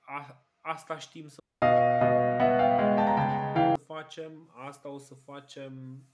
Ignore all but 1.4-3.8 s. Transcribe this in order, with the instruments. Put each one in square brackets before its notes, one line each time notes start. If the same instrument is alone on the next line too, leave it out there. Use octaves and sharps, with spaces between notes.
[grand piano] B2 [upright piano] D#5 F5
[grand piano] B2 [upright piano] D#5 F5
[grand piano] B3 [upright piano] E5 F#5
[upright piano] F5 G5
[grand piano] G#3 [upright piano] F5 G5
[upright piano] G5 A5
A#5
[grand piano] C#3 [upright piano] G5 A5
[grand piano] E3 [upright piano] F5 G5